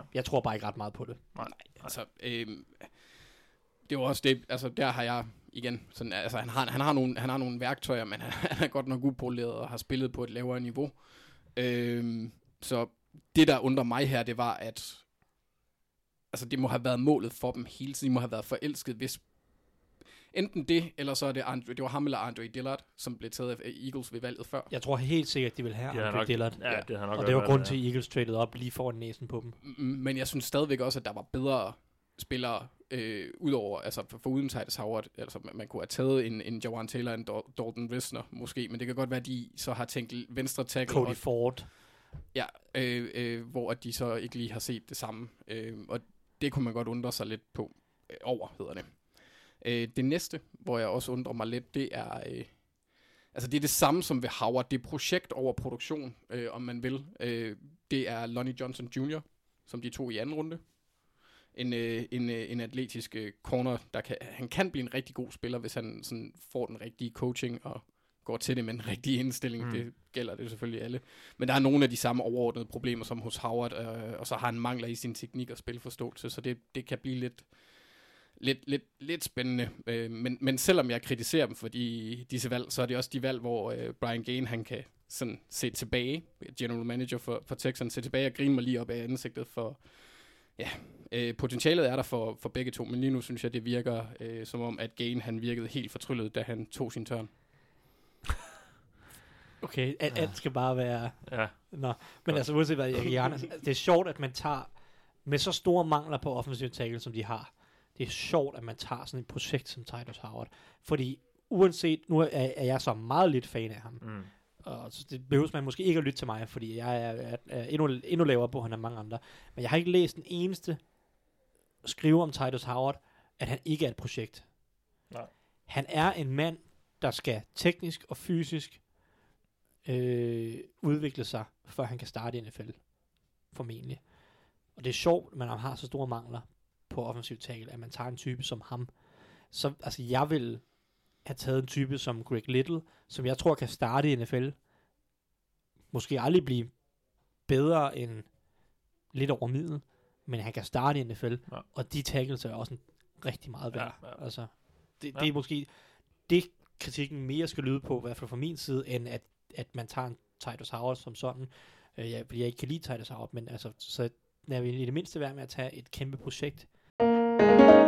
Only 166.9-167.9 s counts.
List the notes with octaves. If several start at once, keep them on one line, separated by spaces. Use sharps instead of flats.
A#3
G#3
A#3
C#4
D#4